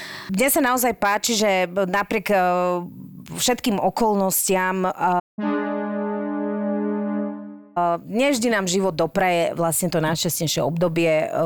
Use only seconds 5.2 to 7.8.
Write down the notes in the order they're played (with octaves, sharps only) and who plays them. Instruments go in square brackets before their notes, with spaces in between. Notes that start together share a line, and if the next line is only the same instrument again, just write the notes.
[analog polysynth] G#3 D4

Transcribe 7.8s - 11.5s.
nevždy nám život dopraje vlastne to najšťastnejšie obdobie, eh,